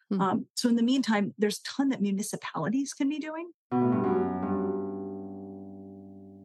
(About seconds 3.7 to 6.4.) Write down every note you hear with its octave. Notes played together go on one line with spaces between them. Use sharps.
B2
A2
G2
F#2
G2